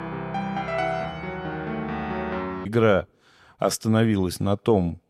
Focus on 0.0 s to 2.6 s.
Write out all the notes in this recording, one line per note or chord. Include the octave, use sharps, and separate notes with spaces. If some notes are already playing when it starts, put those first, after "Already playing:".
Already playing: C2 E3
C3
G3 G5
C2 G5
E5
E3 F#5
D#2
F#3
D#3
A3
D#2
F#3
F#2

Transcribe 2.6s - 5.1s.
игра остановилась на том